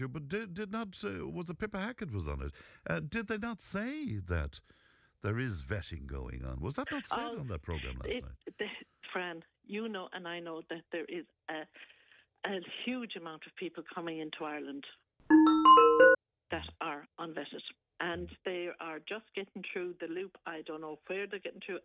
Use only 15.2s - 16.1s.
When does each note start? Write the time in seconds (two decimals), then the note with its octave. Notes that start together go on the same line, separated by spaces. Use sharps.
15.30 D#4
15.47 E6
15.65 C6
15.77 A#4
16.00 C5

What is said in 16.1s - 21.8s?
that are unvetted. And they are just getting through the loop. I don't know where they're getting through.